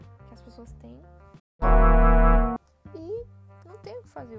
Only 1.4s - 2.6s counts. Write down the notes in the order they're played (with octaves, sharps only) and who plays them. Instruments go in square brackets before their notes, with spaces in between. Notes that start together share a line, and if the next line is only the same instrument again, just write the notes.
[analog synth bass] D#1 [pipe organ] E3 [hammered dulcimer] A#3 F#4 C#5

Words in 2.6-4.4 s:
e não tem o que fazer.